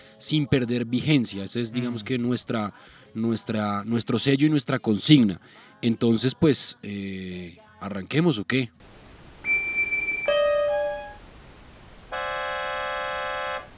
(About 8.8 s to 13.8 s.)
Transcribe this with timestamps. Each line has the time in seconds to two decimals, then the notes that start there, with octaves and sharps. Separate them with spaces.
9.46 D7
10.28 D5 D#5
10.70 G#5
12.12 C5 D5 E5 F#5 G#5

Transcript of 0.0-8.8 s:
sin perder vigencia. Ese es, digamos que, nuestra, nuestra, nuestro sello y nuestra consigna. Entonces, pues, eh, ¿arranquemos o qué?